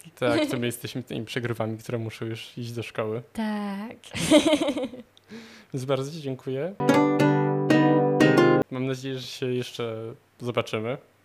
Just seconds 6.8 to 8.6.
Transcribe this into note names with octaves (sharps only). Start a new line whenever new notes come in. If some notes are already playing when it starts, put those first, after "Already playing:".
Already playing: D3 G3 B3
C#4
D4
D3 G3 B3 D4
D3 G3 B3 D#4
C3 D#3 G#3 C4 D#4
F4